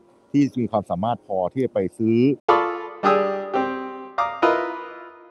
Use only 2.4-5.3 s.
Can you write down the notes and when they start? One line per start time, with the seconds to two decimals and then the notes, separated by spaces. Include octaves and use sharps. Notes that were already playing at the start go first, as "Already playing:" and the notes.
2.48 F4 A4 D5 B5 C#6 D#6
3.03 G3 D4 G4 G#4 D#6 E6
3.54 C4 G4
4.18 F5 A#5 D6 D#6
4.42 E4 F4 A#4 B4 D#5 E5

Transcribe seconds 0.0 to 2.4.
ที่มีความสามารถพอที่จะไปซื้อ